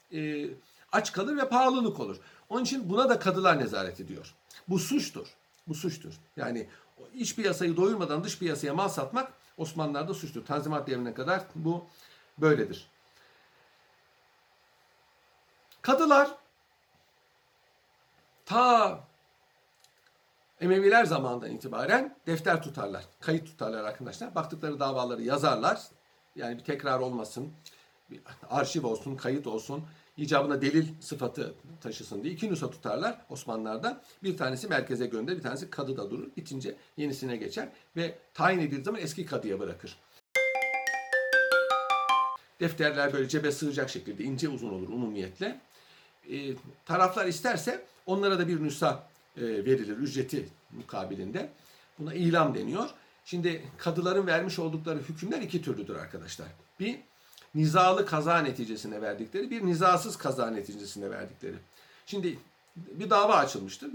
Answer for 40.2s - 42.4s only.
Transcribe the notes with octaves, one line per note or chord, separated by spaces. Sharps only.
C5 C7
G5
C7
G5
A#6
G5
C5 A6
C5 G6
C5 F6
G5 D#6
G5 D6
G5 C6